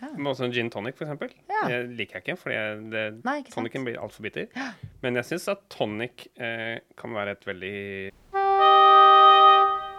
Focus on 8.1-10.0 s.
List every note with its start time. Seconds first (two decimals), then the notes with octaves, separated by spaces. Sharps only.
8.34 G4
8.60 D#5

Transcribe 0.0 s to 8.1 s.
med også en gin tonic, f.eks. Ja. Jeg liker jeg ikke, for tonicen blir altfor bitter. Ja. Men jeg syns at tonic eh, kan være et veldig